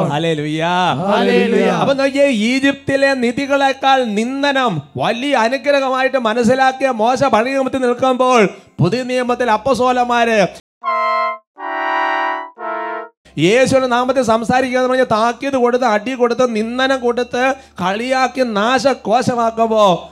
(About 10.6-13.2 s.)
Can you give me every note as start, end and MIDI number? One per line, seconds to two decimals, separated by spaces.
10.85 11.33 58
10.85 11.33 76
10.85 11.33 77
10.85 11.33 84
11.59 12.46 62
11.59 12.46 64
11.59 12.46 66
11.59 12.46 79
11.59 12.46 82
11.59 12.46 83
12.60 13.03 57
12.60 13.03 64
12.60 13.03 65
12.60 13.03 69
12.60 13.03 70